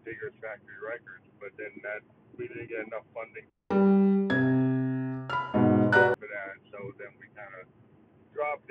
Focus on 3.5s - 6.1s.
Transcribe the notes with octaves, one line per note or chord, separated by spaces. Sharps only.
G3
C3 G#6
B5 F6
G#2 B2
F#4 B4 D5 A#5 F#6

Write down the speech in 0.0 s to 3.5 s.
Diggers Factory Records, but then that we didn't get enough funding